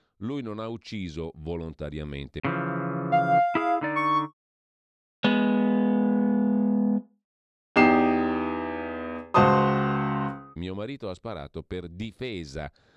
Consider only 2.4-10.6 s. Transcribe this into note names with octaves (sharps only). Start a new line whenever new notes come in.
C#3 E3 F3
F5
E4 G#4
D3 D#4 D5
C#6
G#3 B3
E2 D#4 G4 C7 E7
C#2 F#4 C5 A5 C6 D#6